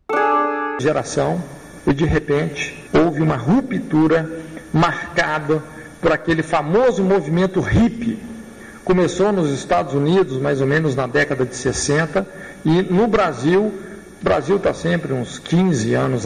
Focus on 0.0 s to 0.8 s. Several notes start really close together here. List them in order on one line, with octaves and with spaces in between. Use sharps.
A4 D4 G#4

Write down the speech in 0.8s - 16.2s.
geração e de repente houve uma ruptura marcada por aquele famoso movimento hippie. Começou nos Estados Unidos, mais ou menos na década de 60, e no Brasil, o Brasil está sempre uns 15 anos